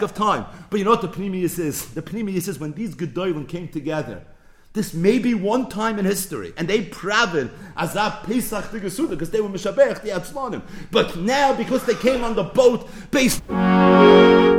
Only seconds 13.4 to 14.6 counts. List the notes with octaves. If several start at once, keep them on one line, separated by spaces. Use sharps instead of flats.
F#3 A#3 C#4
G#4 A#4